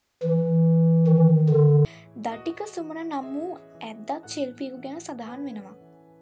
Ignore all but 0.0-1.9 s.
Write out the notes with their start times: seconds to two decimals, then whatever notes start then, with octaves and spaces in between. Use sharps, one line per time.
0.23 E3
1.07 D#3
1.49 D3